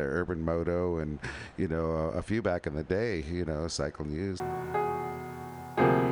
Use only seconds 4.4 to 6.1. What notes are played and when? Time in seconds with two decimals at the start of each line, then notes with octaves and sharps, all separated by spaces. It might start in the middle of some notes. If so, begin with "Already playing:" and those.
Already playing: F1 E2 B2 F#4
4.74 G#4
5.77 D2 C3 F3 A#3 G#4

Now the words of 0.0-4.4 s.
uh, Urban Moto, and you know, a, a few back in the day. You know, Cycle News,